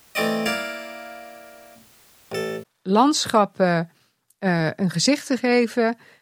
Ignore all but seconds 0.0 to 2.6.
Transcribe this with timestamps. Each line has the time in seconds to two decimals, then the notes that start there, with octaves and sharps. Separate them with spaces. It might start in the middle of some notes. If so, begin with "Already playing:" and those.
0.15 E3 A3 C4 D5 D#5
0.46 A#3 E4 D5 F5
2.32 A1 A4